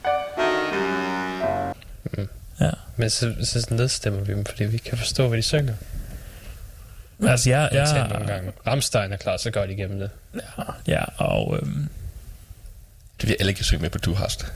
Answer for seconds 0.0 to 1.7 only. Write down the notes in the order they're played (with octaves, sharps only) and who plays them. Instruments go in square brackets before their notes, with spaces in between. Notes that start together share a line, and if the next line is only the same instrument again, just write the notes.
[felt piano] D5 F#5
[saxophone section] D3 D#3 [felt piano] F#4 E5
[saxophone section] F#2 [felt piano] G3
[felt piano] F#1 E5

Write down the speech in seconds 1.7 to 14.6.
Mm. Ja. Men så, så nedstemmer vi dem, fordi vi kan forstå, hvad de synger. Altså, jeg, Jeg jeg, har nogle gange. Rammstein er klar så godt igennem det. Ja, ja og øhm, Det vil alle kan synge med på Du Hast.